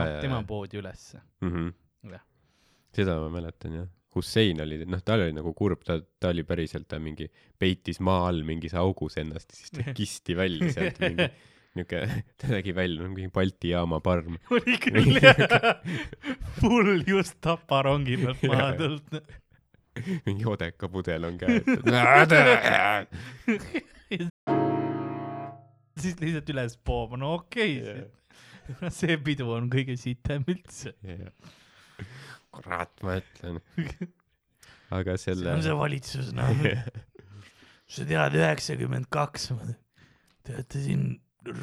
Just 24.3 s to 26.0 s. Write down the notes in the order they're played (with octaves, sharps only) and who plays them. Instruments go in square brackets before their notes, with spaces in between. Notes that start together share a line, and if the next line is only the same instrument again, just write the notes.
[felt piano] A2 C#3 F#3 D#4 E4 G#4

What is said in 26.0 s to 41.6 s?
siis lihtsalt üles pooma, no okei okay,, see pidu on kõige sitem üldse. kurat, ma ütlen. aga see selle on see valitsus, noh. sa tead, üheksakümmend kaks, töötasin